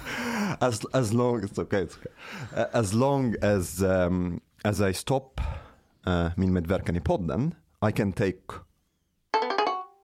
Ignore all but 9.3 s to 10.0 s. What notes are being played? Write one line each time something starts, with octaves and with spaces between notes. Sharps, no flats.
A4
B3
G4
G#4
F#4